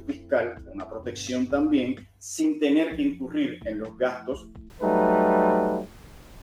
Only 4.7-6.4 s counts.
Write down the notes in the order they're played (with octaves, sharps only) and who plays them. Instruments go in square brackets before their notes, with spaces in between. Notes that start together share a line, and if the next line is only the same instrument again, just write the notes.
[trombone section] F#3 G3 A3 D#4 B4